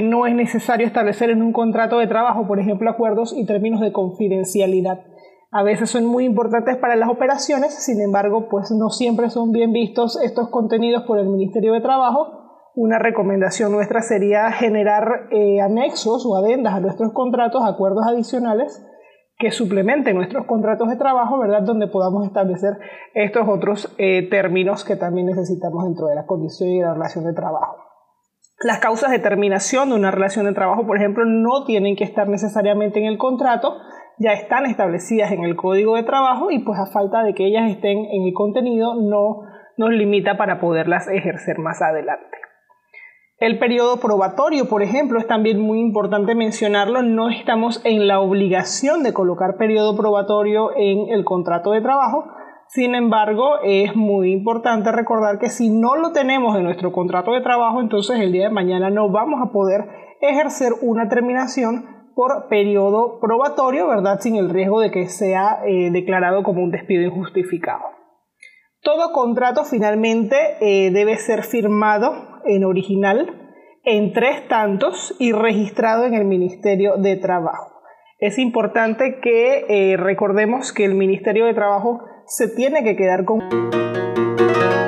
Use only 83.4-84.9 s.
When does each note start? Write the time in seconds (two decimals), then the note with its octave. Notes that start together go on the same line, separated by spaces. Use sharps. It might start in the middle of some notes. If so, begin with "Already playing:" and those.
Already playing: F#3 E4
83.51 A#2
83.72 A#2 D#4 D#5
83.94 F#3
84.16 A#2
84.37 A#2 F#4 F#5
84.49 E5
84.54 D#4 D#5
84.60 F#3
84.71 C#4 C#5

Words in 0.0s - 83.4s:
no es necesario establecer en un contrato de trabajo? Por ejemplo, acuerdos y términos de confidencialidad a veces son muy importantes para las operaciones, sin embargo, pues no siempre son bien vistos estos contenidos por el Ministerio de Trabajo. Una recomendación nuestra sería generar eh, anexos o adendas a nuestros contratos, acuerdos adicionales que suplementen nuestros contratos de trabajo, ¿verdad? Donde podamos establecer estos otros eh, términos que también necesitamos dentro de la condición y la relación de trabajo. Las causas de terminación de una relación de trabajo, por ejemplo, no tienen que estar necesariamente en el contrato, ya están establecidas en el código de trabajo y pues a falta de que ellas estén en el contenido no nos limita para poderlas ejercer más adelante. El periodo probatorio, por ejemplo, es también muy importante mencionarlo. No estamos en la obligación de colocar periodo probatorio en el contrato de trabajo. Sin embargo, es muy importante recordar que si no lo tenemos en nuestro contrato de trabajo, entonces el día de mañana no vamos a poder ejercer una terminación por periodo probatorio, ¿verdad? Sin el riesgo de que sea eh, declarado como un despido injustificado. Todo contrato finalmente eh, debe ser firmado en original en tres tantos y registrado en el Ministerio de Trabajo. Es importante que eh, recordemos que el Ministerio de Trabajo se tiene que quedar con